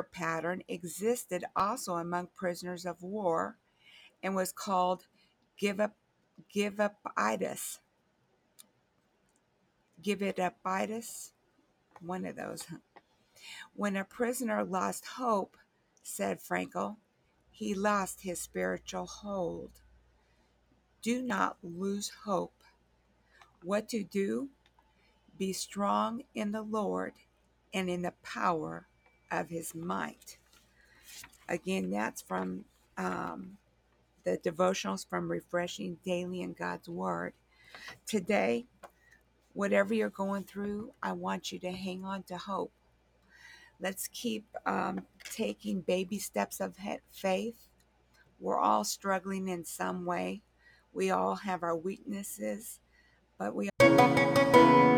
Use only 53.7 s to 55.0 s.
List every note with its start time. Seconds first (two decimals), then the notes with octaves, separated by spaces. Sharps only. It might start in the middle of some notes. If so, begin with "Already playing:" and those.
53.80 E2 C#3 E3 A#3 C#4 E4
53.98 B3
54.17 C#4
54.36 C#4
54.53 E2 C#3 E3 A#3 B3 E4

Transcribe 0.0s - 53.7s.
pattern existed also among prisoners of war and was called give up give up upitis. Give it up, Bitus. One of those. When a prisoner lost hope, said Frankl, he lost his spiritual hold. Do not lose hope. What to do? Be strong in the Lord and in the power of his might. Again, that's from um, the devotionals from Refreshing Daily in God's Word. Today, whatever you're going through, I want you to hang on to hope. Let's keep um, taking baby steps of faith. We're all struggling in some way. We all have our weaknesses, but we